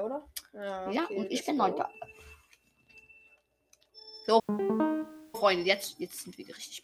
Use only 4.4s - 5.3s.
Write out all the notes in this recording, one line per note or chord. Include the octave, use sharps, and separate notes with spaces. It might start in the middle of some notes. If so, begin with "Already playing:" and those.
G#3
G4
A3
D#4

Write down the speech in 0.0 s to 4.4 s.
oder? Ja, Ja, okay, und ich bin. Neunter. So,